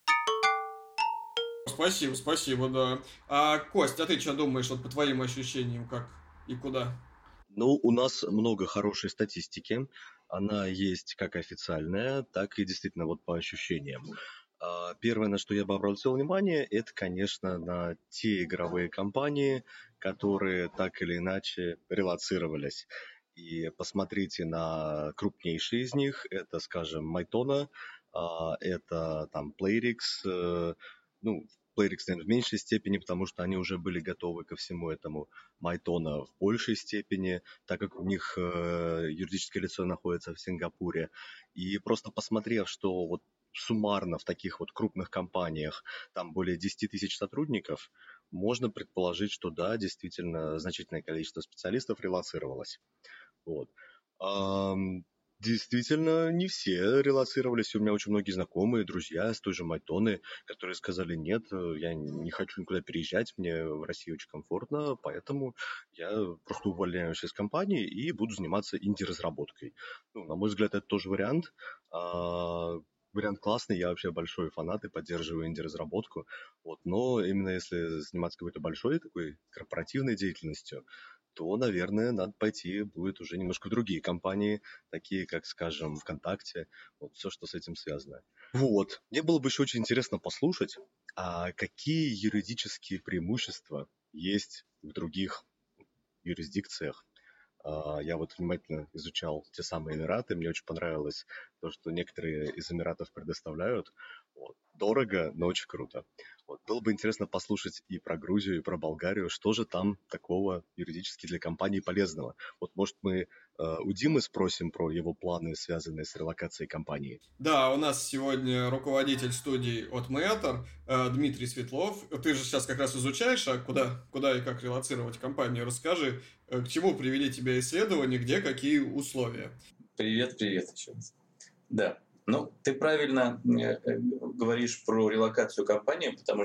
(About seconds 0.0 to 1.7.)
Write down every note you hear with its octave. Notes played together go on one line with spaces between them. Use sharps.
A#5 D#6 A6 C#7 D7
A4 C#6
G5 D6 F#6 C7
A5 A#5
A#4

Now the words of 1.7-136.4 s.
спасибо, спасибо, да. А, Кость, а ты что думаешь, вот по твоим ощущениям, как и куда? Ну, у нас много хорошей статистики. Она есть как официальная, так и действительно вот по ощущениям. А, первое, на что я бы обратил внимание, это, конечно, на те игровые компании, которые так или иначе релацировались. И посмотрите на крупнейшие из них. Это, скажем, Майтона, а, это там Playrix, э, ну, Playrix, наверное, в меньшей степени, потому что они уже были готовы ко всему этому. Майтона в большей степени, так как у них э, юридическое лицо находится в Сингапуре. И просто посмотрев, что вот суммарно в таких вот крупных компаниях там более 10 тысяч сотрудников, можно предположить, что да, действительно значительное количество специалистов релацировалось. Вот. Действительно, не все релацировались. У меня очень многие знакомые, друзья с той же Майтоны, которые сказали, нет, я не хочу никуда переезжать, мне в России очень комфортно, поэтому я просто увольняюсь из компании и буду заниматься инди-разработкой. Ну, на мой взгляд, это тоже вариант. А, вариант классный, я вообще большой фанат и поддерживаю инди-разработку. Вот, но именно если заниматься какой-то большой такой корпоративной деятельностью, то, наверное, надо пойти будет уже немножко в другие компании, такие как, скажем, ВКонтакте, вот все, что с этим связано. Вот. Мне было бы еще очень интересно послушать, а какие юридические преимущества есть в других юрисдикциях я вот внимательно изучал те самые Эмираты, мне очень понравилось то, что некоторые из Эмиратов предоставляют. Дорого, но очень круто. Вот. Было бы интересно послушать и про Грузию, и про Болгарию, что же там такого юридически для компании полезного. Вот может мы Э, у Димы спросим про его планы, связанные с релокацией компании. Да, у нас сегодня руководитель студии от Мэтр э, Дмитрий Светлов. Ты же сейчас как раз изучаешь, а куда, куда и как релацировать компанию. Расскажи, э, к чему привели тебя исследования, где какие условия. Привет, привет еще раз. Да, ну, ты правильно говоришь про релокацию компании, потому